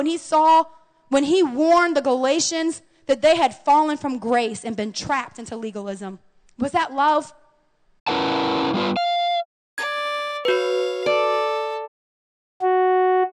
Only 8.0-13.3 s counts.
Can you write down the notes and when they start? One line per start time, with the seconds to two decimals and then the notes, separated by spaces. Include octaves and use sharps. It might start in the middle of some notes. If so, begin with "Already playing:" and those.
8.07 C#4 E4 A#4 B4 F#5 A5
8.74 G3 B3 F4 B4
8.96 F5
9.78 D5 G#6
10.45 F#4 B4 C#5 F5
11.06 A4 D5
12.61 F#4